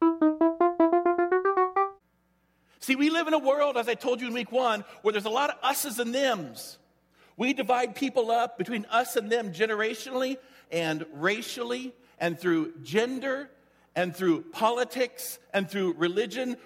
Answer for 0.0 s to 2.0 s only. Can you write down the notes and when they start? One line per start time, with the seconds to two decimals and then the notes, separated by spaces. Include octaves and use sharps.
0.02 E4
0.21 D#4
0.41 E4
0.60 F4
0.80 E4
0.92 F4
1.05 F4
1.18 F4
1.32 F#4
1.45 G4
1.57 F#4
1.76 G4